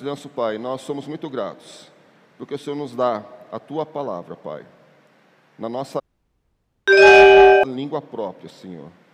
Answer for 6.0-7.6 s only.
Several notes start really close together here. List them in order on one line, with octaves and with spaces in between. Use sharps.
G4 D5 D#5 G#5 F#5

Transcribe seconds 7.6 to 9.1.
língua própria, Senhor,